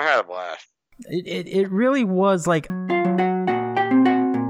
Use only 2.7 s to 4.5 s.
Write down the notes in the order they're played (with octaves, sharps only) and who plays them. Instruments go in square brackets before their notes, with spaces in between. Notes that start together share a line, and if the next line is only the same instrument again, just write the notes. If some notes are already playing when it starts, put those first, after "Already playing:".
Already playing: [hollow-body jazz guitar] F#3
F4 F5
F#3
F#4 F#5
A#2 F#4 F#5
G4 G5
C4
F#4 F#5
A#2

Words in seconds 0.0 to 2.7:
had a blast. It, it it really was like